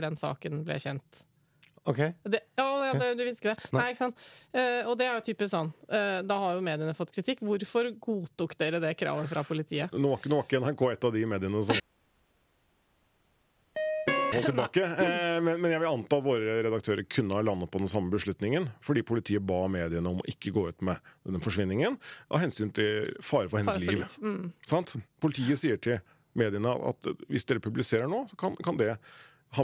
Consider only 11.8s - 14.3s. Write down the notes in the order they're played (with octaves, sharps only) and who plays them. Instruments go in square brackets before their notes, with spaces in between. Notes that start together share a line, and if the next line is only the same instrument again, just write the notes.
[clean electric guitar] D#5
[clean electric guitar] C#4 C5 [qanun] C#5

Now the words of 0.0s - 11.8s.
den saken ble kjent. Ok. Det, ja, ja, det, du visste ikke det. Nei, ikke sant? Eh, og det er jo typisk sånn. Eh, da har jo mediene fått kritikk. Hvorfor godtok dere det kravet fra politiet? Nå var ikke, NRK et av de mediene som